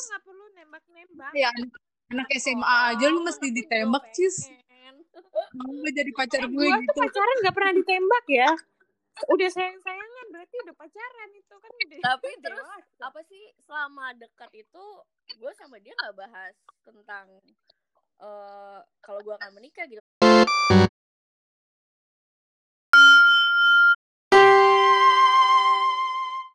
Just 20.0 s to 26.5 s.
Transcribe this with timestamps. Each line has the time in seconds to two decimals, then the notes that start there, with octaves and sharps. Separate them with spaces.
20.22 A3 F4 C5
20.47 D6
20.70 G2 F#3
22.93 F6
24.32 G4 C6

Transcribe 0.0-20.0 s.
nggak perlu nembak nembak ya anak SMA oh, aja lu mesti ditembak cis. Mau jadi pacar gue gua gitu? pacaran nggak pernah ditembak ya. Udah sayang sayangan berarti udah pacaran itu kan udah tapi terus apa sih selama dekat itu gue sama dia nggak bahas tentang uh, kalau gue akan menikah gitu.